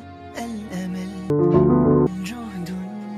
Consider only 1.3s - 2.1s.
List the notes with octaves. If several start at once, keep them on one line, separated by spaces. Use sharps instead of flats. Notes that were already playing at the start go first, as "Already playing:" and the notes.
Already playing: D3
F3
D2
B3
D3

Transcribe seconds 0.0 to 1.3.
الأمل